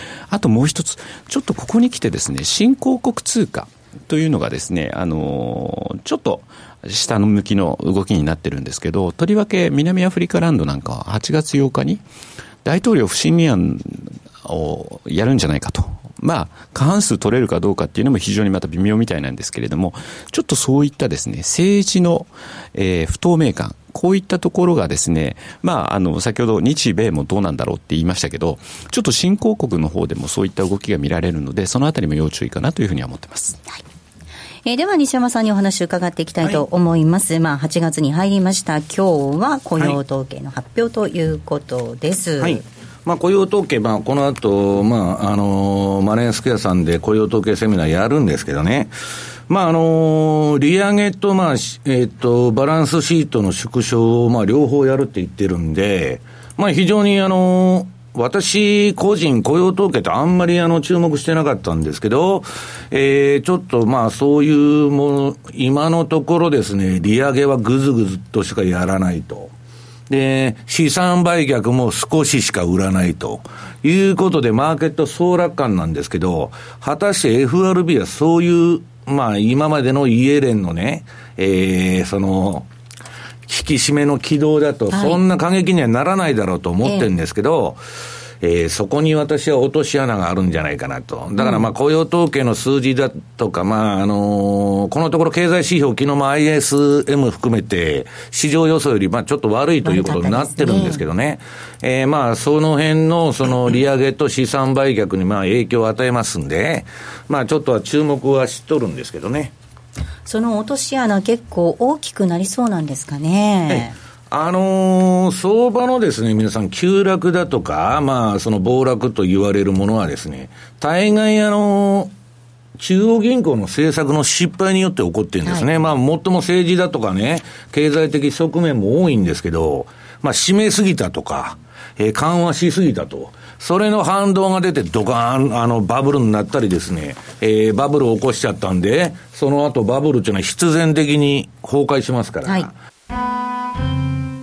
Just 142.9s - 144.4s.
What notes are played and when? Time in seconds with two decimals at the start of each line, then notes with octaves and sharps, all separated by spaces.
143.09 A3 B3
143.75 F2 C#3 C4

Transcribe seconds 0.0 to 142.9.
あともう一つ、ちょっとここに来てですね、新興国通貨というのがですね、あの、ちょっと、下の向きの動きになってるんですけど、とりわけ南アフリカランドなんかは8月8日に 大統領不信任案をやるんじゃないかと。まあ、過半数取れるかどうかっていうのも非常にまた微妙みたいなんですけれども、ちょっとそういったですね、政治の、えー、不透明感、こういったところがですね、まあ、あの、先ほど日米もどうなんだろうって言いましたけど、ちょっと新興国の方でもそういった動きが見られるので、そのあたりも要注意かなというふうには思ってます。はい。えー、では西山さんにお話を伺っていきたいと思います、はい、まあ8月に入りました。今日は雇用統計の発表ということです、はい、まあ、雇用統計、まあ、この後、まあ、あのマネースクエアさんで雇用統計セミナーやるんですけどね、まあ、あの利上げと、まあ、えっ、ー、と、バランスシートの縮小を、まあ、両方やるって言ってるんで、まあ、非常に、あの私個人雇用統計ってあんまりあの注目してなかったんですけど、えー、ちょっとまあそういうもの、今のところですね、利上げはぐずぐずとしかやらないと。で、資産売却も少ししか売らないということで、マーケット総楽観なんですけど、果たして FRB はそういう、まあ今までのイエレンのね、えー、その、引き締めの軌道だと、そんな過激にはならないだろうと思ってるんですけど、えー、えー、そこに私は落とし穴があるんじゃないかなと。だからまあ雇用統計の数字だとか、まああのー、このところ経済指標、昨日も ISM 含めて、市場予想よりまあちょっと悪いということになってるんですけどね。ねえー、まあその辺のその利上げと資産売却にまあ影響を与えますんで、まあちょっとは注目はしっとるんですけどね。その落とし穴、結構大きくなりそうなんですかね。あのー、相場のですね、皆さん、急落だとか、まあ、その暴落と言われるものはですね、大概あのー中央銀行の政策の失敗によって起こってるんですね。はい、まあ、もっとも政治だとかね、経済的側面も多いんですけど、まあ、締めすぎたとか、えー、緩和しすぎたと。それの反動が出て、ドカーン、あの、バブルになったりですね、えー、バブルを起こしちゃったんで、その後バブルっていうのは必然的に崩壊しますから、はい、